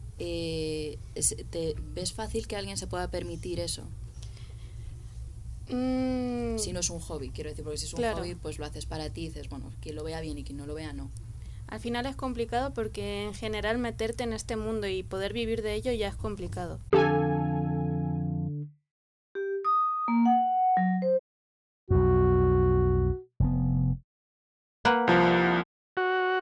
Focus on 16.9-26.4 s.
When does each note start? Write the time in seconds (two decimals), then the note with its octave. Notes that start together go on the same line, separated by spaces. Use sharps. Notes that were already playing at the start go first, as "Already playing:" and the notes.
16.93 F2 D3 G4 A4 F5 G#5
19.35 G4
19.65 D#6
20.08 A#3
20.26 F#5
20.77 F#3
21.02 C5
21.90 B1 F2 F#4
23.40 F1 B3
24.85 A#3 B4 F#5
25.07 C2 F3
25.97 F#4